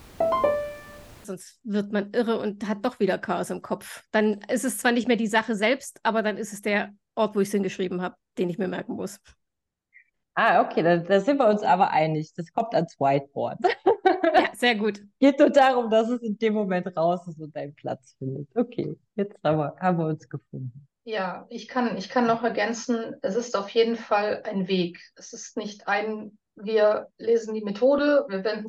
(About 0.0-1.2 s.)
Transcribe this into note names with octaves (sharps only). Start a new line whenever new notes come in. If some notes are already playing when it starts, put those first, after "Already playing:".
E5
C6
D5